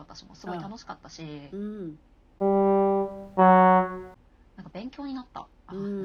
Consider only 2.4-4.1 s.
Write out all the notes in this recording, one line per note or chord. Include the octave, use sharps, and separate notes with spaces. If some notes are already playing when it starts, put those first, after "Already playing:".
Already playing: G3
F#3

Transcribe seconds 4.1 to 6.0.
なんか勉強になった。あ、うん。